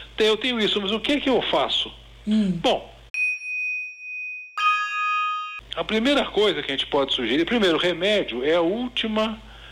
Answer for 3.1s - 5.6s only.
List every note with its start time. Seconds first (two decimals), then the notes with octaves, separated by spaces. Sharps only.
3.14 D#7
4.58 D#6 G#6 D#7 G7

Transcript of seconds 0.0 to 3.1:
eu tenho isso, mas o que é que eu faço? Hum. Bom,